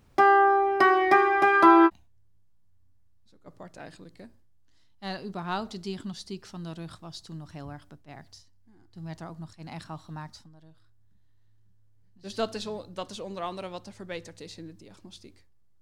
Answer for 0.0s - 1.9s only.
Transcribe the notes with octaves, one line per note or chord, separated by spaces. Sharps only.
G4
F#4
G4
G4
E4